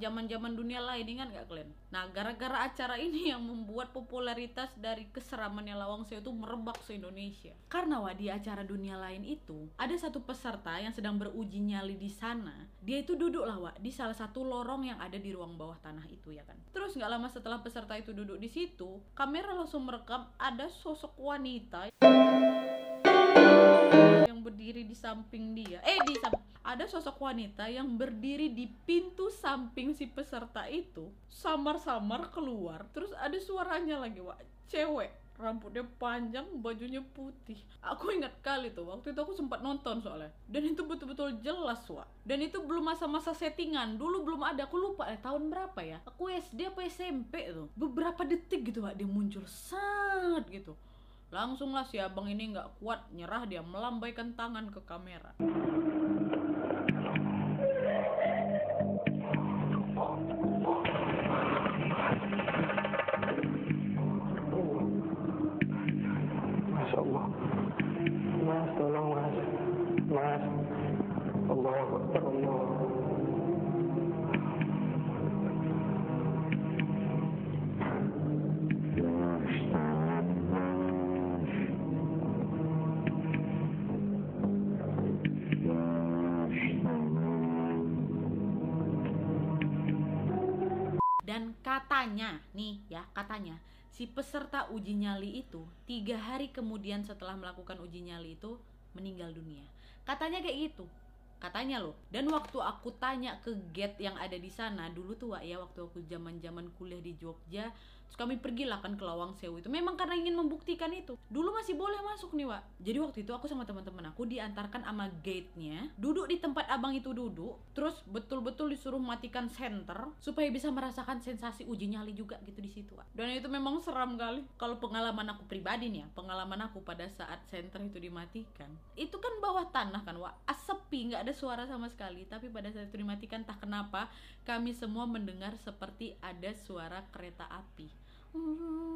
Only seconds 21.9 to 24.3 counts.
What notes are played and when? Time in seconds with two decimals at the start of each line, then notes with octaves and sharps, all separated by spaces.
22.02 C4 E5
23.05 F#4 G4 F5
23.35 G3 D4 E4 F4 B4
23.91 E3 G#3 D#4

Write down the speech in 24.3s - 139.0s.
yang berdiri di samping dia. Eh di samping ada sosok wanita yang berdiri di pintu samping si peserta itu samar-samar keluar terus ada suaranya lagi wah cewek rambutnya panjang, bajunya putih. Aku ingat kali tuh, waktu itu aku sempat nonton soalnya. Dan itu betul-betul jelas, Wak. Dan itu belum masa-masa settingan. Dulu belum ada, aku lupa eh tahun berapa ya. Aku SD apa SMP tuh. Beberapa detik gitu, Wak, dia muncul sangat gitu. Langsung lah si abang ini nggak kuat, nyerah dia melambaikan tangan ke kamera. Dan katanya, nih ya katanya, si peserta uji nyali itu tiga hari kemudian setelah melakukan uji nyali itu meninggal dunia. Katanya kayak gitu. Katanya loh. Dan waktu aku tanya ke gate yang ada di sana dulu tuh Wak ya waktu aku zaman-zaman kuliah di Jogja, terus kami pergilah kan ke Lawang Sewu itu. Memang karena ingin membuktikan itu. Dulu masih boleh masuk nih Wak. Jadi waktu itu aku sama teman-teman aku diantarkan sama gate-nya, duduk di tempat abang itu duduk, terus betul-betul disuruh matikan senter supaya bisa merasakan sensasi uji nyali juga gitu di situ Wak. Dan itu memang seram kali. Kalau pengalaman aku pribadi nih ya, pengalaman aku pada saat senter itu dimatikan, itu kan bawah tanah kan Wak, sepi nggak ada suara sama sekali tapi pada saat itu dimatikan tak kenapa kami semua mendengar seperti ada suara kereta api